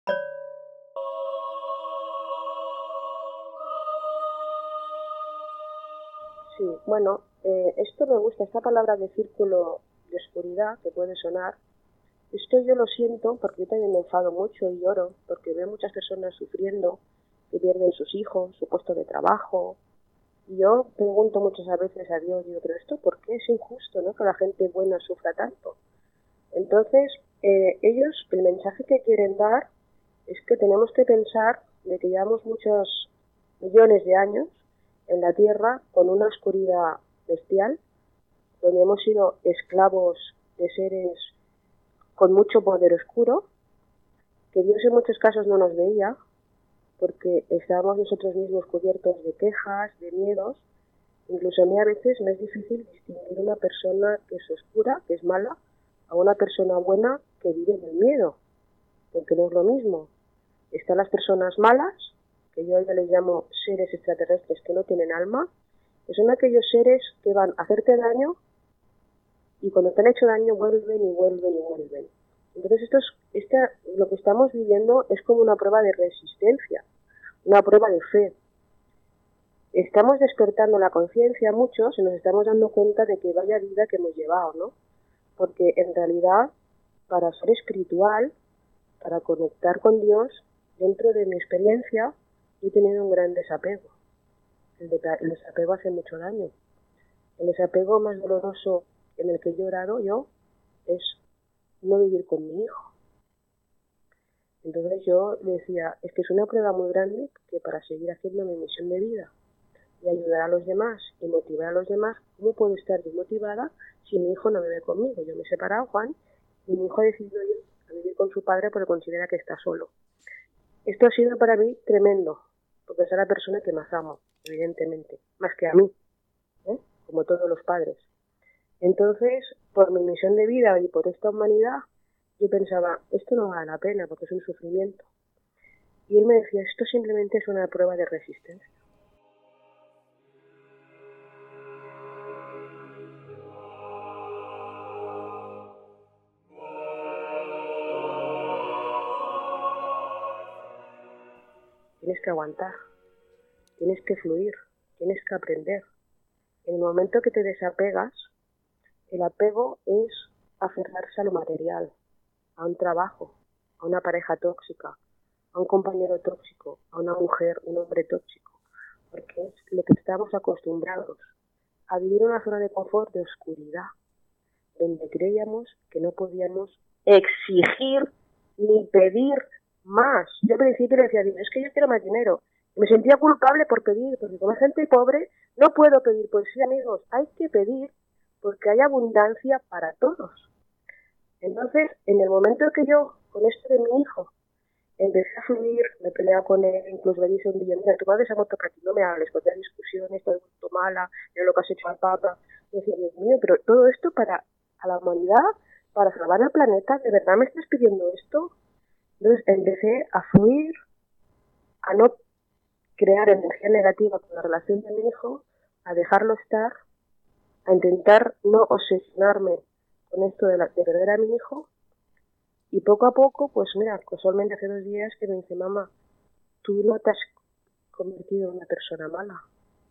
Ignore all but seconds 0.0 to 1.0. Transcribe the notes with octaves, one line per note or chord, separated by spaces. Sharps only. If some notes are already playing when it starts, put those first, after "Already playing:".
C#5 D5 B5